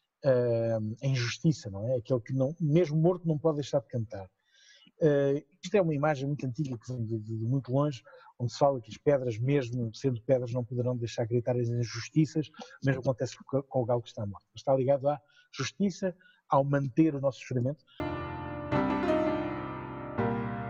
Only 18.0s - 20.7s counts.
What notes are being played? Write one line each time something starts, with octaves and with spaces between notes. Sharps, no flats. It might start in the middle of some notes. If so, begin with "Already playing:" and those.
Already playing: F1 D#2 D4 D#4 F4
C2 C3 G3 D4
D4
F4
D#4
D4
C2 A#2 G3 A#3